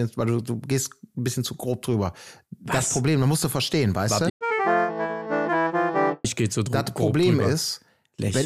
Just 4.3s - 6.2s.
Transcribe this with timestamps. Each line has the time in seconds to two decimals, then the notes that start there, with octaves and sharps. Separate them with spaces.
4.42 A#4
4.50 A4
4.59 G4
4.66 F3 A3 F4
4.88 E3
4.99 E4
5.09 A3
5.30 E3 D4
5.48 F4
5.51 E3 E4
5.72 E3 F3 F4
5.94 D3 G3 G4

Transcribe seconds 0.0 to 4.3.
jetzt, weil du, du gehst ein bisschen zu grob drüber. Das Problem, man musst du verstehen, weißt Warte, du?